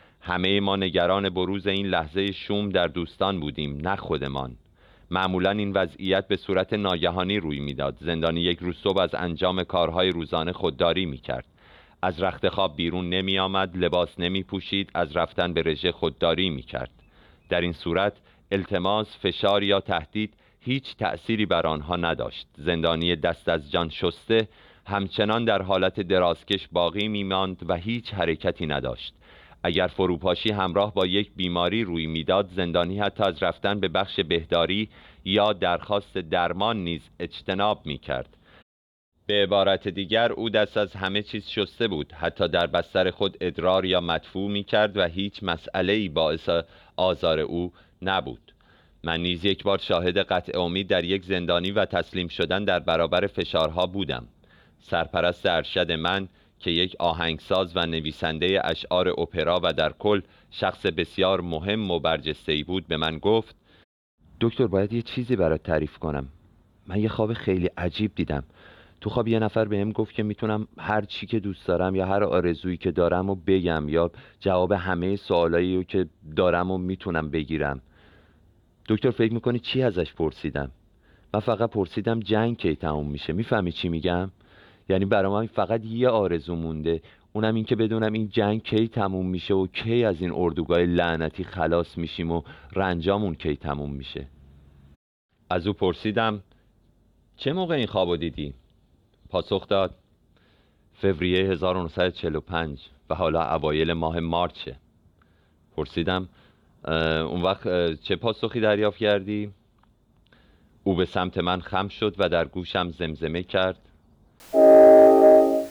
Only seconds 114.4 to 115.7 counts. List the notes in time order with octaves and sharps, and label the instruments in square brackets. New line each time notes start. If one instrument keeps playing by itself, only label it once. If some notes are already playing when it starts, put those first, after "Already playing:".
[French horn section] C#4 E4 G4 A4 D#5